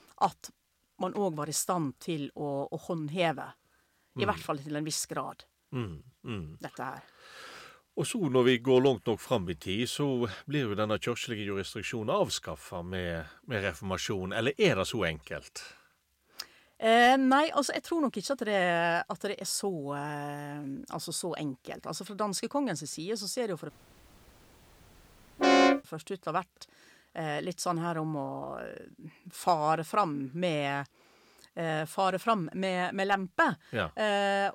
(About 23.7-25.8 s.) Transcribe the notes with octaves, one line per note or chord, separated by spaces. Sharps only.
G#3 C4 C#4 F4 F#4 C5 D5